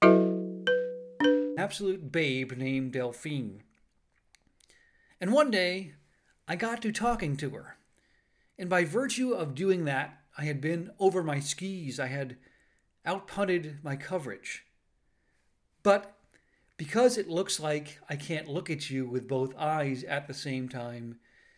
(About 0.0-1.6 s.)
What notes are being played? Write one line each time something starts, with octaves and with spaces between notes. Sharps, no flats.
F#3 E4 F#4 A4 B4 E5
B4
D4 B4